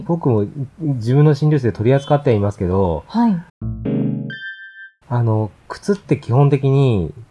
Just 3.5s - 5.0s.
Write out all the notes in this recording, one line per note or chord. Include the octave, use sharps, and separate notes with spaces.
A#1 A2
C3 D#3 G#3 A#3 C#4
G6 A6